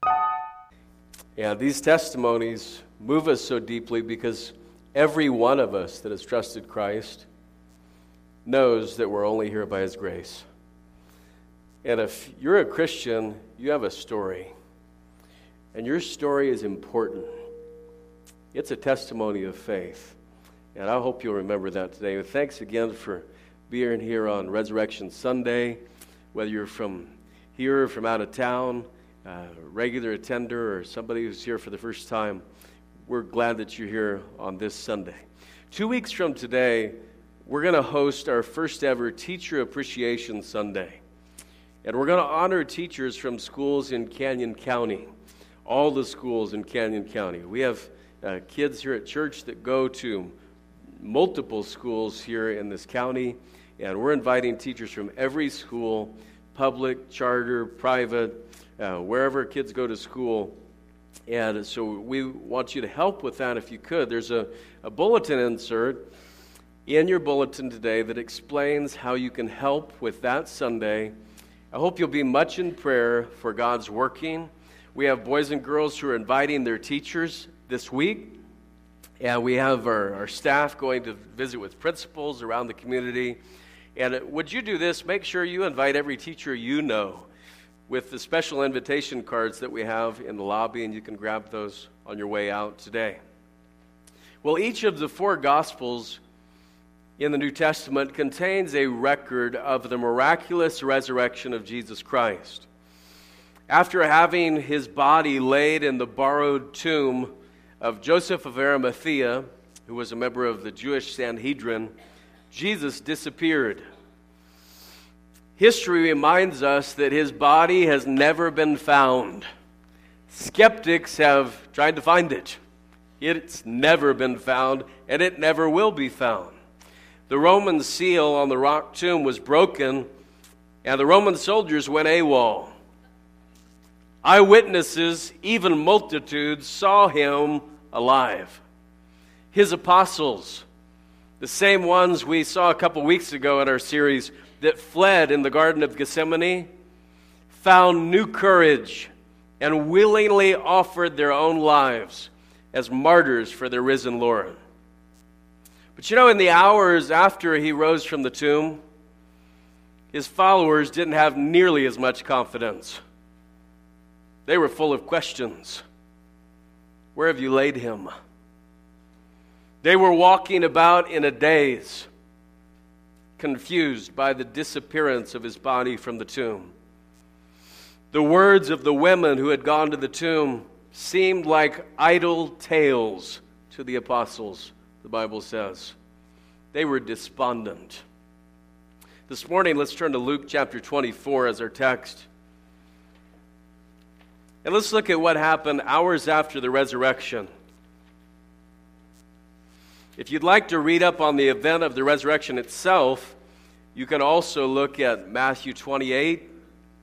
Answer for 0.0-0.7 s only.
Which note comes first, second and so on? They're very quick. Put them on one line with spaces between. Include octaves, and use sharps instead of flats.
D#6 F#5 A5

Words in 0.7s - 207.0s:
And these testimonies move us so deeply because every one of us that has trusted Christ knows that we're only here by His grace. And if you're a Christian, you have a story. And your story is important, it's a testimony of faith. And I hope you'll remember that today. But thanks again for being here on Resurrection Sunday, whether you're from here or from out of town, a regular attender, or somebody who's here for the first time. We're glad that you're here on this Sunday. Two weeks from today, we're going to host our first ever Teacher Appreciation Sunday. And we're going to honor teachers from schools in Canyon County, all the schools in Canyon County. We have uh, kids here at church that go to multiple schools here in this county, and we're inviting teachers from every school public, charter, private, uh, wherever kids go to school. And so we want you to help with that if you could. There's a, a bulletin insert in your bulletin today that explains how you can help with that Sunday. I hope you'll be much in prayer for God's working. We have boys and girls who are inviting their teachers this week. And we have our, our staff going to visit with principals around the community. And uh, would you do this? Make sure you invite every teacher you know with the special invitation cards that we have in the lobby, and you can grab those on your way out today. Well, each of the four Gospels in the New Testament contains a record of the miraculous resurrection of Jesus Christ. After having his body laid in the borrowed tomb of Joseph of Arimathea, who was a member of the Jewish Sanhedrin, Jesus disappeared. History reminds us that his body has never been found. Skeptics have tried to find it. It's never been found, and it never will be found. The Roman seal on the rock tomb was broken, and the Roman soldiers went AWOL. Eyewitnesses, even multitudes, saw him alive. His apostles, the same ones we saw a couple weeks ago in our series that fled in the Garden of Gethsemane, found new courage and willingly offered their own lives as martyrs for their risen Lord. But you know, in the hours after he rose from the tomb, his followers didn't have nearly as much confidence. They were full of questions. Where have you laid him? They were walking about in a daze, confused by the disappearance of his body from the tomb. The words of the women who had gone to the tomb seemed like idle tales to the apostles the Bible says. They were despondent. This morning, let's turn to Luke chapter 24 as our text. And let's look at what happened hours after the resurrection. If you'd like to read up on the event of the resurrection itself, you can also look at Matthew 28